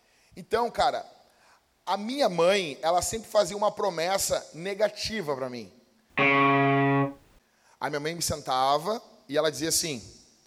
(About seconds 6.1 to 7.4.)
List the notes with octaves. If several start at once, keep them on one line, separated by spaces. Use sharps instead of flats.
C#3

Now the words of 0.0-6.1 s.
Então, cara, a minha mãe, ela sempre fazia uma promessa negativa para mim.